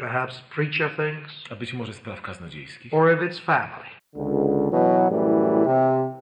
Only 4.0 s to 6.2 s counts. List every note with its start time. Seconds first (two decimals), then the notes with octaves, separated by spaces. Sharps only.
4.16 C#2 D3
4.71 B2 E3 F#3
5.11 F#2 A2 E3 G3
5.66 C3